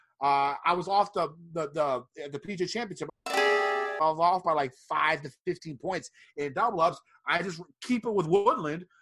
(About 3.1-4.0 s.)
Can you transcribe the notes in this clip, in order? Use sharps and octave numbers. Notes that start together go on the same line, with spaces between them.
G4 G#4 D5 E5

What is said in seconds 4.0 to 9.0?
I was off by like five to fifteen points in double ups. I just keep it with Woodland,